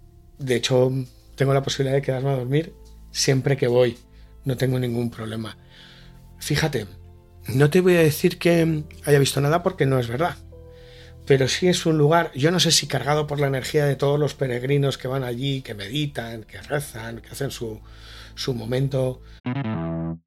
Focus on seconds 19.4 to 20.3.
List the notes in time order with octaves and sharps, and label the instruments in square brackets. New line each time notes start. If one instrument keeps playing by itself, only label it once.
[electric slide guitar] B2
C#3
A2
E2